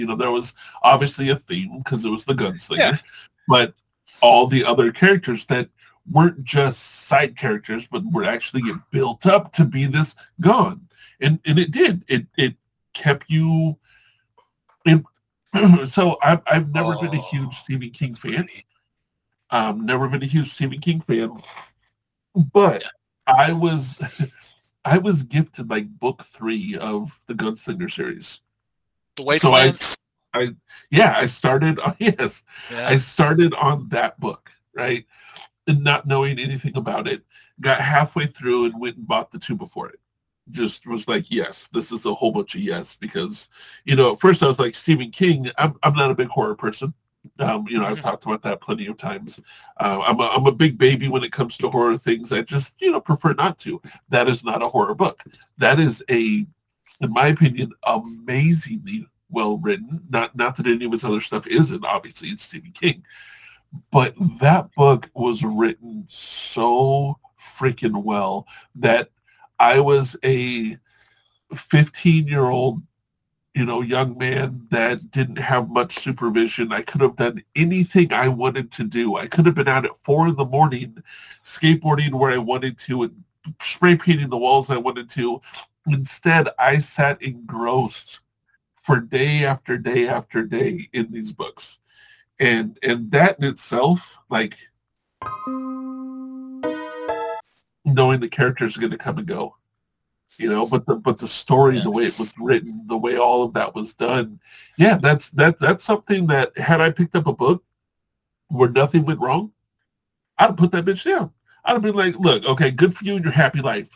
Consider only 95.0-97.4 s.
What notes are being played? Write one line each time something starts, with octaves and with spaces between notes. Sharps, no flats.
C6 D#6
C4
D#4 B4
A#4 E5 A5 G#6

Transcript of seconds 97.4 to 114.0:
knowing the characters are going to come and go, you know, but the but the story, the way it was written, the way all of that was done, yeah, that's that that's something that had I picked up a book where nothing went wrong, I'd have put that bitch down. I'd have been like, look, okay, good for you and your happy life.